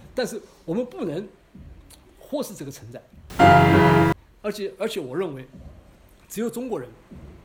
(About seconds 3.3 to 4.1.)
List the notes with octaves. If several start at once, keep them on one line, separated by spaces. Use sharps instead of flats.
F#2 C#3 E3 F5
F#2 C#3 E3